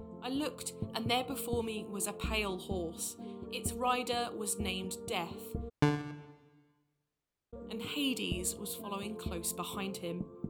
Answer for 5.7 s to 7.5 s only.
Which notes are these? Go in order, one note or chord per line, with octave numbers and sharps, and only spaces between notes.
D3